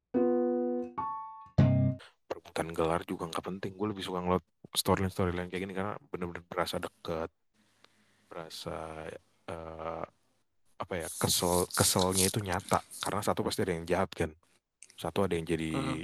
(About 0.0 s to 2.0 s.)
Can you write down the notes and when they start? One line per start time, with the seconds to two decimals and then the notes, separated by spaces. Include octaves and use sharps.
0.14 B3 F4
0.98 A5 C#6
1.58 G2 C3 A#3 D#5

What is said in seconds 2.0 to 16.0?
perebutan gelar juga nggak penting. Gue lebih suka ngeliat storyline storyline kayak gini karena bener-bener berasa deket, berasa eh, apa ya kesel keselnya itu nyata karena satu pasti ada yang jahat kan, satu ada yang jadi Mhm.